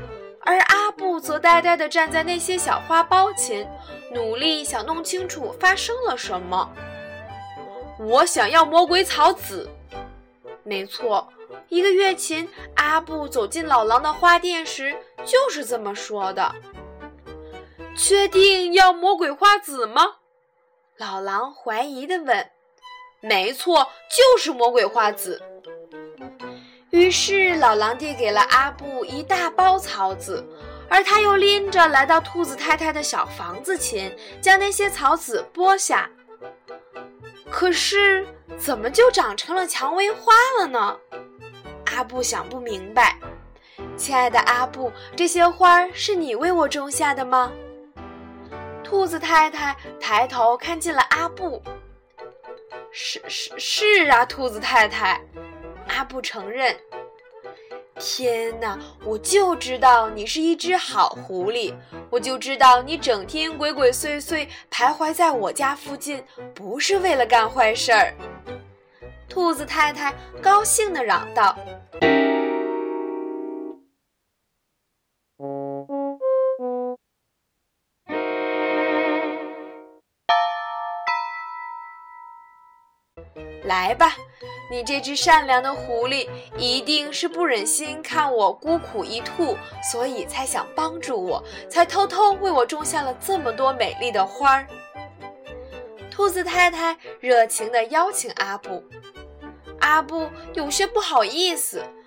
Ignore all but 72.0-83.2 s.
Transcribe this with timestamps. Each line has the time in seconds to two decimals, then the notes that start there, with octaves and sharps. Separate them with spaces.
72.02 C#4 D#4 F#4 G4 A#4 E5
75.40 C#3
75.90 C#4
76.22 C5
76.60 B3
78.08 D#4 F#4 A#4 C5 E5
80.29 F5 A5 A#5 D6 E6 A6
81.07 A#5 B5 E6 B6